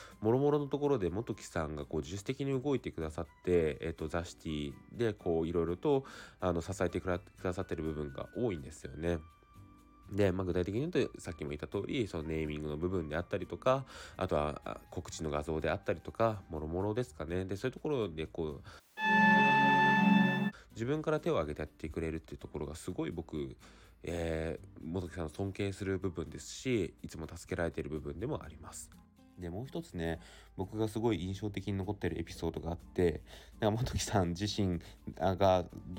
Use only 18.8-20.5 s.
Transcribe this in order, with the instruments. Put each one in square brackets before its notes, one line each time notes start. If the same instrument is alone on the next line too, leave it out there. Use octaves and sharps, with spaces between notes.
[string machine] C#3 F#3 G#3 [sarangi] A5